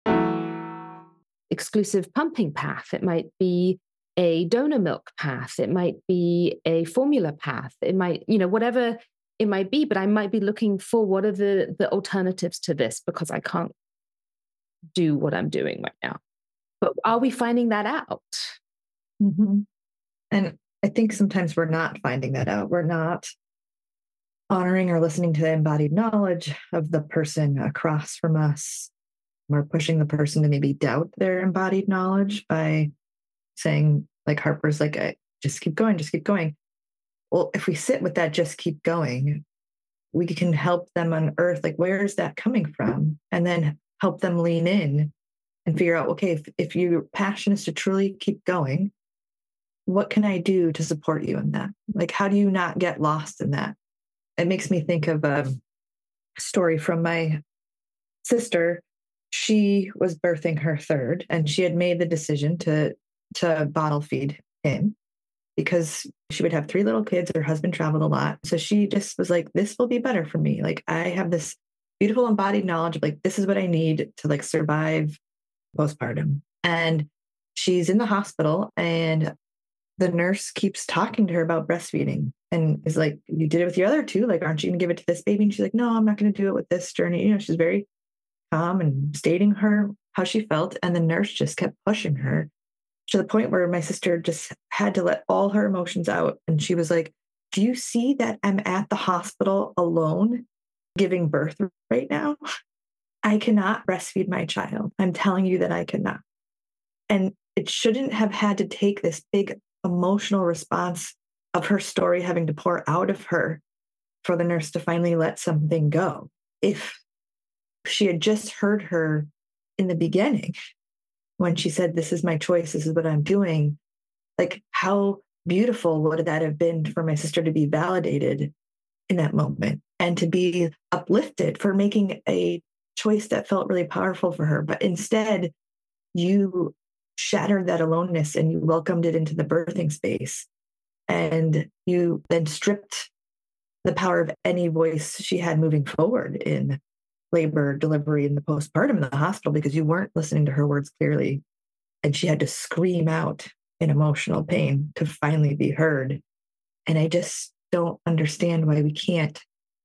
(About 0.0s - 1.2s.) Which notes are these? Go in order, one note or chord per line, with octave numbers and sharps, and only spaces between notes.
E3 F#3 A3